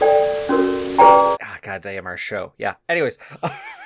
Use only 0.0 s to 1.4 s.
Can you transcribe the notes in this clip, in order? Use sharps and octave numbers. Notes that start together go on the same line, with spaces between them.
A4 D5 G5
C#4 F#4 A#4
G#4 B4 D5 G5 A#5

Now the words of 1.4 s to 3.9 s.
Ah, oh, God damn, our show. Yeah. Anyways.